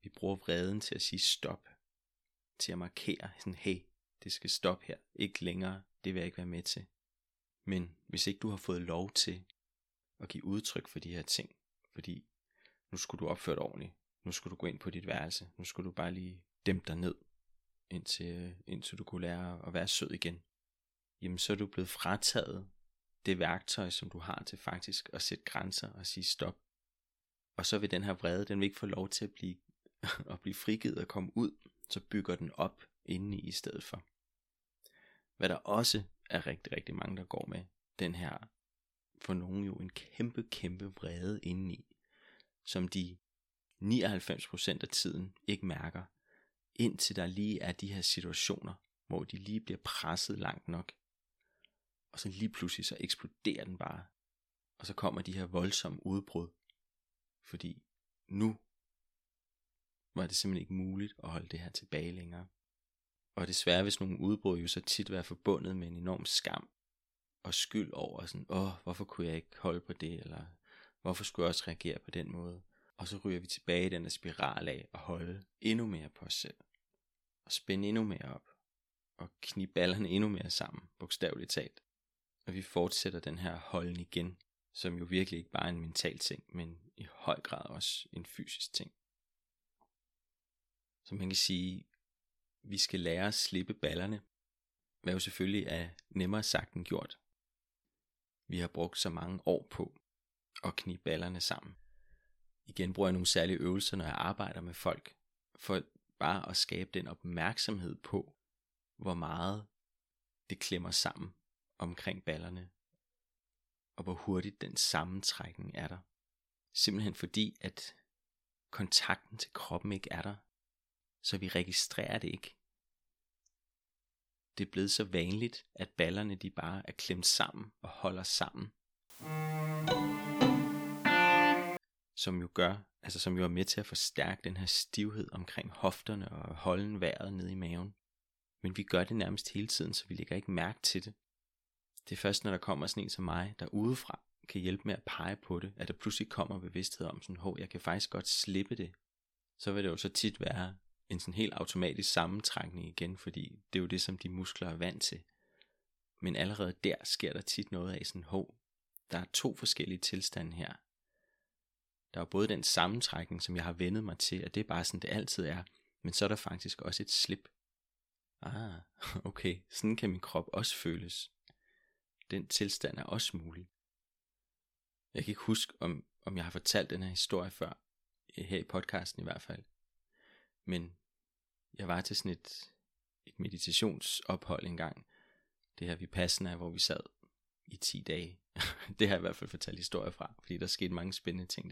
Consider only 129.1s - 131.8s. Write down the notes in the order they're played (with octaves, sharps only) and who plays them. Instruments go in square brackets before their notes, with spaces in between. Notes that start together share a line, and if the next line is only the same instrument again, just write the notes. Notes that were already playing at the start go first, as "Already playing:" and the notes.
[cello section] D#3
[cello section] D3 G#3 D4 [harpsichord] B4 F#5
[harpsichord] B3 C4 A4
[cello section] F3 [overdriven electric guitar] D4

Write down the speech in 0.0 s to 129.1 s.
Vi bruger vreden til at sige stop, til at markere sådan, hey, det skal stoppe her, ikke længere, det vil jeg ikke være med til. Men hvis ikke du har fået lov til at give udtryk for de her ting, fordi nu skulle du opføre dig ordentligt, nu skulle du gå ind på dit værelse, nu skulle du bare lige dæmpe dig ned, indtil, øh, indtil du kunne lære at være sød igen, jamen så er du blevet frataget det værktøj, som du har til faktisk at sætte grænser og sige stop. Og så vil den her vrede, den vil ikke få lov til at blive at blive frigivet og komme ud, så bygger den op indeni i stedet for. Hvad der også er rigtig, rigtig mange, der går med, den her, for nogen jo en kæmpe, kæmpe vrede indeni, som de 99% af tiden ikke mærker, indtil der lige er de her situationer, hvor de lige bliver presset langt nok. Og så lige pludselig så eksploderer den bare. Og så kommer de her voldsomme udbrud. Fordi nu var det simpelthen ikke muligt at holde det her tilbage længere. Og desværre hvis nogle udbrud jo så tit være forbundet med en enorm skam og skyld over sådan, åh, hvorfor kunne jeg ikke holde på det, eller hvorfor skulle jeg også reagere på den måde? Og så ryger vi tilbage i den der spiral af at holde endnu mere på os selv. Og spænde endnu mere op. Og knibe ballerne endnu mere sammen, bogstaveligt talt. Og vi fortsætter den her holden igen, som jo virkelig ikke bare er en mental ting, men i høj grad også en fysisk ting. Så man kan sige, vi skal lære at slippe ballerne, hvad jo selvfølgelig er nemmere sagt end gjort. Vi har brugt så mange år på at knibe ballerne sammen. Igen bruger jeg nogle særlige øvelser, når jeg arbejder med folk, for bare at skabe den opmærksomhed på, hvor meget det klemmer sammen omkring ballerne, og hvor hurtigt den sammentrækning er der. Simpelthen fordi, at kontakten til kroppen ikke er der, så vi registrerer det ikke. Det er blevet så vanligt, at ballerne de bare er klemt sammen og holder sammen,